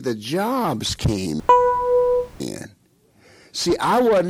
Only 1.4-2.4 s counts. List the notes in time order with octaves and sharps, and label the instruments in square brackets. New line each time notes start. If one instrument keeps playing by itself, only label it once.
[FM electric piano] B4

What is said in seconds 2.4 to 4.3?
in. See, I wasn't